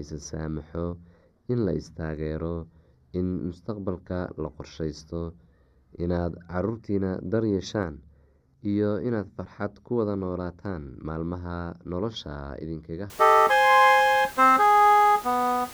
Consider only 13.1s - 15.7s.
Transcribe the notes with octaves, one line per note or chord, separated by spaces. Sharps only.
G4 A4 D#5
C5 G#5 C6
C4 C5
G#4
B3